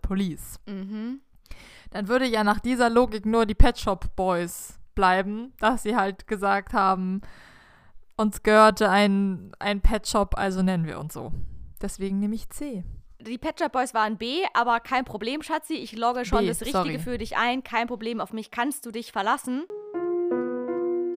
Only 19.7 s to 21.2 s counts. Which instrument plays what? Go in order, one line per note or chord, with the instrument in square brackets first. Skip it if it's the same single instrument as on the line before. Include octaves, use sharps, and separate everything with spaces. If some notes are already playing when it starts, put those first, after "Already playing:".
Already playing: [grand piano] G#4
F4
B3
F4